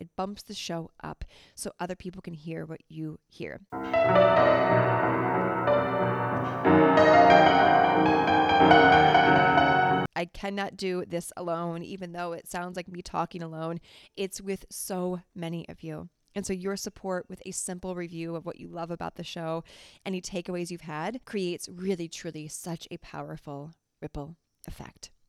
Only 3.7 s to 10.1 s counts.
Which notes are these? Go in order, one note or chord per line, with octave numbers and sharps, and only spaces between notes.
C2
E5
B2 F#3
D5
C2 D#5
B2 F#3
C2
B2 F#3
C2 D5
B2 F#3
G#1
F#2 D#3 F#3
G#1 D#5
F5
F#2 D#3 F#3 G5
F#5
G#1 F#5
G5
F#2 D#3 F#3
G#5
G#1 G5
G5
F#2 D#3 F#3
F#5
D#2 G5
F#5
C#3 F#3
F#5
D#2 F#5
C#3 F#3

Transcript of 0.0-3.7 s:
It bumps the show up so other people can hear what you hear.